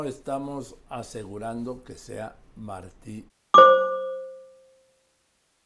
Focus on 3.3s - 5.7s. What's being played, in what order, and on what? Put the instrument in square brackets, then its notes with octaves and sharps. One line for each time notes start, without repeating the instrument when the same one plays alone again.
[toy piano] C5 D6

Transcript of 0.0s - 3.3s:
estamos asegurando que sea Martí